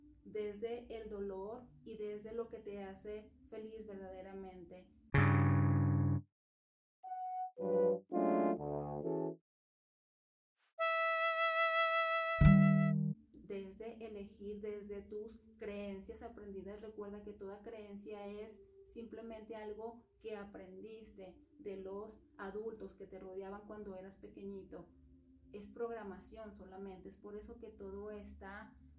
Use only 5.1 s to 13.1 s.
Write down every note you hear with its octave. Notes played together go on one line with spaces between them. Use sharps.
G2 C#3
F#5
G2 F3 F#3 B4
F#3 G#3 A3 C#4 D4 F4
D2
E3 C#4 F#4 G#4 A4
E5
D#3 G3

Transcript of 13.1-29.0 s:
desde elegir desde tus creencias aprendidas. Recuerda que toda creencia es simplemente algo que aprendiste de los adultos que te rodeaban cuando eras pequeñito. Es programación solamente, es por eso que todo está